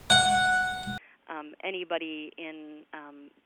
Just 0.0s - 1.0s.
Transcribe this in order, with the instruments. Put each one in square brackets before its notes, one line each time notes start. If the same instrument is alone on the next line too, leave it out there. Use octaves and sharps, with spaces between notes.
[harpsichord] F#5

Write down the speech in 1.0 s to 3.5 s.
Um, anybody in um,